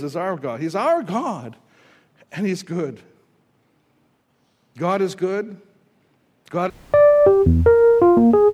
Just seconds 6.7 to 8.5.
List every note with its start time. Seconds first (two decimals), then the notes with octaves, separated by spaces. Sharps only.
6.94 D5
7.26 G4
7.46 E2
7.66 A#4
8.02 F4
8.17 A#3
8.33 G#4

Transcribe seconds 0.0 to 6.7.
as our God. He's our God, and he's good. God is good. God